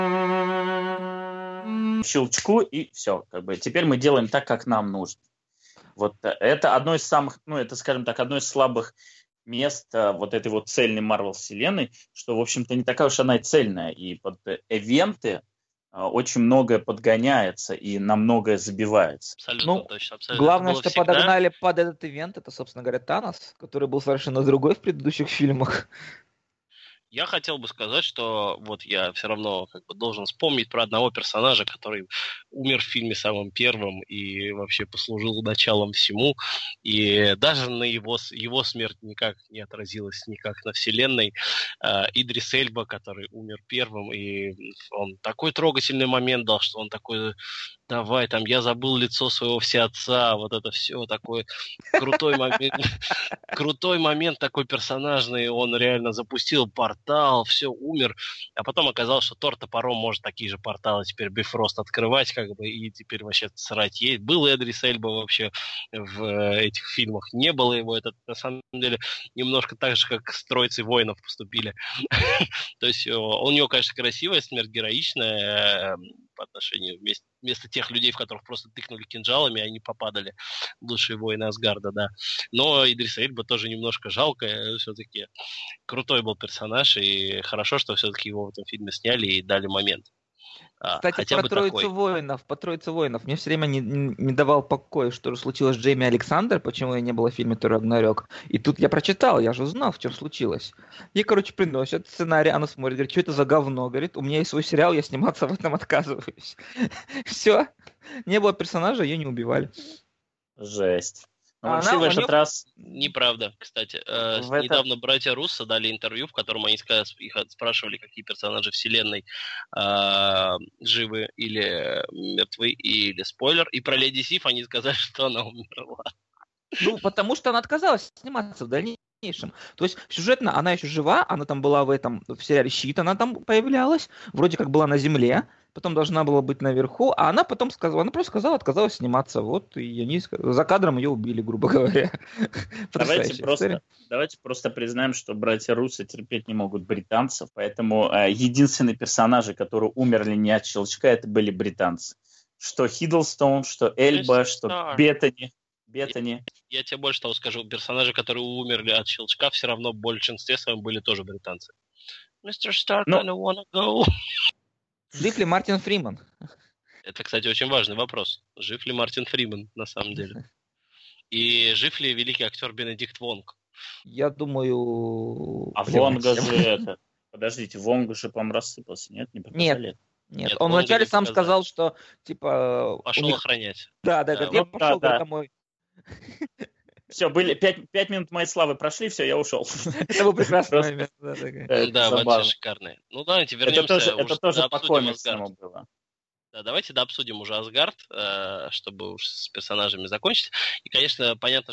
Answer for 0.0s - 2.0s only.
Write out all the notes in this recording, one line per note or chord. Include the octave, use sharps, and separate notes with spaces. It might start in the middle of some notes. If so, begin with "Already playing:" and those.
Already playing: F#3
F#3
A3